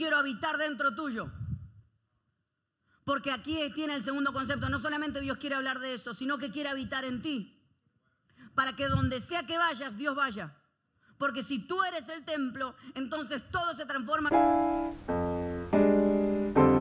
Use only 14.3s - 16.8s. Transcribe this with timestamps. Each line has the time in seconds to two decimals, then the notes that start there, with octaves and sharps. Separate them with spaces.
14.31 D4 E4 F5 G#5
15.08 F2
15.73 G3 G#3 D4
16.55 F2 D3 G3 C4 A4 C6